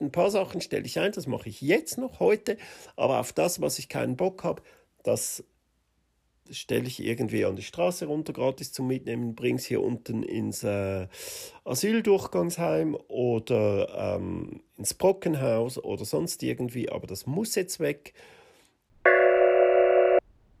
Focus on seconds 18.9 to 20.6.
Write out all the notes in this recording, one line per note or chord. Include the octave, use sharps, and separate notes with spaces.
F#4 B4 C#5 D5 E5 F5